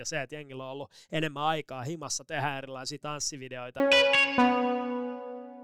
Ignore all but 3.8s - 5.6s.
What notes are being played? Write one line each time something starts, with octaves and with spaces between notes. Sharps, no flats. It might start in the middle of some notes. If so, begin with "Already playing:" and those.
Already playing: C#4
B4
C#5
B3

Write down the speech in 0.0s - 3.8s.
ja se, että jengillä on ollut enemmän aikaa himassa tehdä erilaisia tanssivideoita